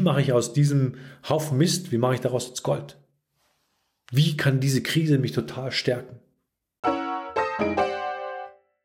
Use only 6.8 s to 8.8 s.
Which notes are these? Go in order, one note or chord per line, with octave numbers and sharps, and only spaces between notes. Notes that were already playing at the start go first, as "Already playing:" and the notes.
C#4 E4 A#4 F#5 E6
A4 C5 A5 D#6 A#6
F1 G#3 D#4 E4 G#4 D7
G4 C5 D5 F#5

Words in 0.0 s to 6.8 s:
mache ich aus diesem Haufen Mist, wie mache ich daraus jetzt Gold? Wie kann diese Krise mich total stärken?